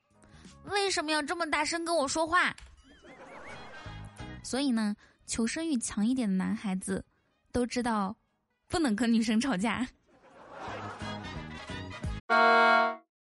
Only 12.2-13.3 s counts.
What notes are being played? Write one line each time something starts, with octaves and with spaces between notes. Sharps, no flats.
A#3 E4 F#4 A#4 F5